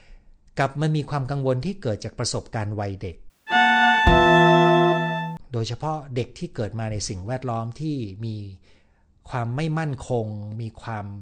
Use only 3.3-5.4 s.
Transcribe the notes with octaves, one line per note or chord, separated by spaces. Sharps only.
A#3 F#5 A5
E3 B3 F4 E5